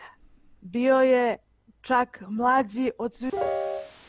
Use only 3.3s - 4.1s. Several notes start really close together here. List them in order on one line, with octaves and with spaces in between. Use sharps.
G4 F5 C#5 D#5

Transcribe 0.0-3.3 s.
Bio je čak mlađi od,